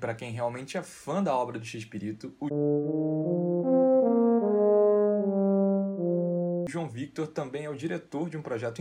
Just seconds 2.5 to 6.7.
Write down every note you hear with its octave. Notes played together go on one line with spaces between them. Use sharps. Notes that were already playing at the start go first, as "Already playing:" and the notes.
Already playing: D3
D#3
F3
C4
A#3
G#3
G3
F3